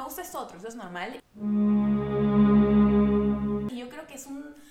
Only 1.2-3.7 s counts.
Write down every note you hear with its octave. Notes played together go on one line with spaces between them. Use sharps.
C#2 G#3